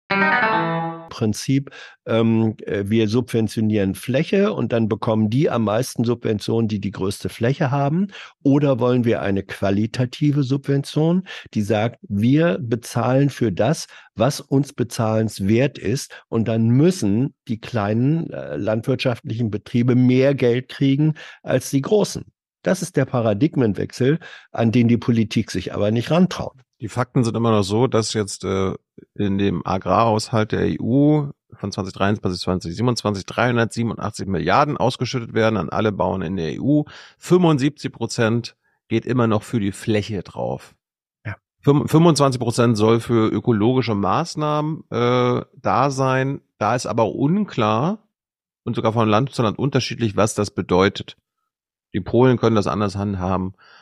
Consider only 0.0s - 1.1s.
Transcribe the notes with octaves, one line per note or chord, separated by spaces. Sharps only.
G3
D#4
B3
A3
E3